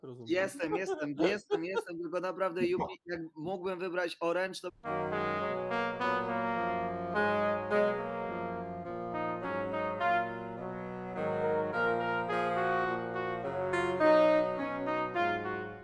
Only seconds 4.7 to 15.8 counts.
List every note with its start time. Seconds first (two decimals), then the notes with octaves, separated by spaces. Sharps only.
4.84 F#2 D#3 F#3 A#3
5.12 G#3
5.41 B2 F#3
5.70 A#3
5.98 A#2 B3
6.03 F#3
6.27 A#3
6.56 F#2 F3
7.13 G#2 F#3 G#3
7.70 B2 F#3 G#3
7.99 A#3
8.28 F#2 F3
8.85 A#2 F3
9.13 D#4
9.41 G#2 F#3 C#4
9.71 D#4
9.99 A#2 F#3 F4
10.56 B2 F#3
11.14 G#2 D#3 F#3
11.42 A#4
11.71 A#2 F3 A#4
11.99 A#4
12.28 A#2 F3 G#4
12.57 F#4
12.86 A#2 F3
13.14 F#4
13.43 F#2 C#3 F#3
13.71 F4
13.99 B2 F#3 D#4
14.57 B2 F#3 C#4
14.86 D#4
15.15 G#2 F#3 F4
15.44 F#4